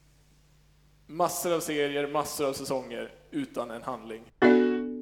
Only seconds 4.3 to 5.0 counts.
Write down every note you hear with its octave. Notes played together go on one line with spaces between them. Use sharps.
B3 D4 F#4 A4 D5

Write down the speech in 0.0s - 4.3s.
Massor av serier, massor av säsonger utan en handling.